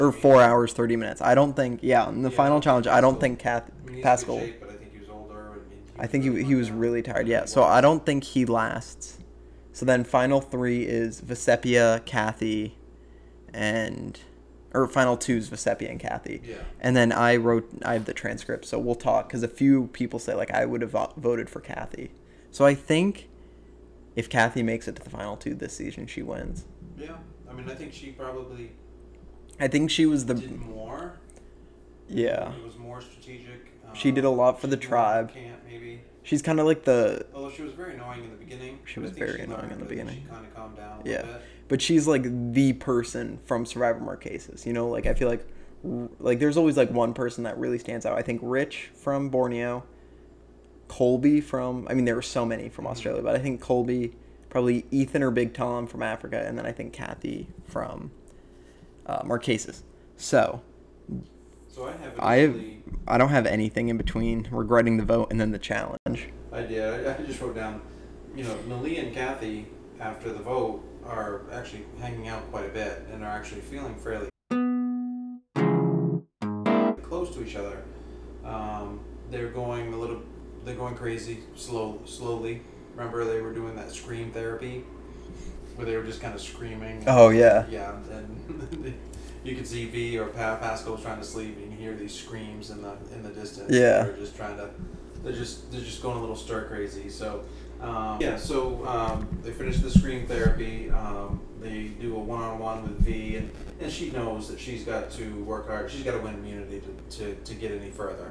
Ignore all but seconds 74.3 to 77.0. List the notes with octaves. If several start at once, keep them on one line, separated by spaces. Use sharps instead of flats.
B3
C#3 E3 F3 G#3
G#2
G#3 A#3 C4 D4 E4